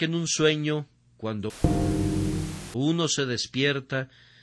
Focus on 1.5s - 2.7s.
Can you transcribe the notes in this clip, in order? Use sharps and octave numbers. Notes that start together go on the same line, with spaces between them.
F#1 G2 D#3 F3